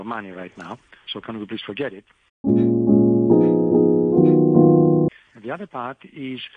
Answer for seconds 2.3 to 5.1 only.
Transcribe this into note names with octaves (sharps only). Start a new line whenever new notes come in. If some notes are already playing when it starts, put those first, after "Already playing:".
A#2 G#3 C#4
A#2 G#3 C#4
F3 B3 D#4 G#4
F3 B3 D#4 G#4
D#3 F#3 B3 F4
D#3 F#3 B3 F4